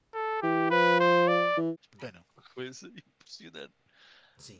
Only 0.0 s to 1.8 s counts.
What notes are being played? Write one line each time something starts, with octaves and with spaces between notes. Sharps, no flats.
A4
E3 G4
F3 B4
C5
D5
E3